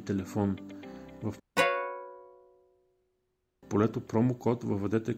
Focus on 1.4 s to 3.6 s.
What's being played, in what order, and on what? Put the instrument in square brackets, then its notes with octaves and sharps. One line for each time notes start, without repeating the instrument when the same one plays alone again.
[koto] F#4 B4 C#5 F5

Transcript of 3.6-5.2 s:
полето промокод въведете